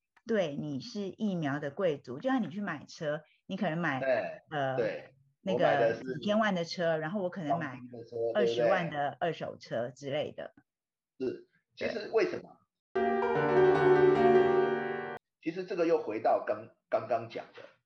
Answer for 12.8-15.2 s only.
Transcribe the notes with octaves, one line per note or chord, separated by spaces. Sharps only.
A#3 G4
A#4
D3
F#4
G4
F#4
D3 F#4
G4
A#3 F#4
G4